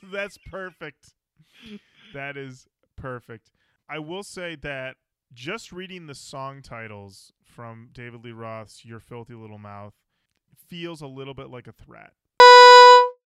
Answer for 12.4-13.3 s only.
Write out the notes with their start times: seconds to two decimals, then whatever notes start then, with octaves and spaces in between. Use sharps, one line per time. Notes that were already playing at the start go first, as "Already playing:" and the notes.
Already playing: B4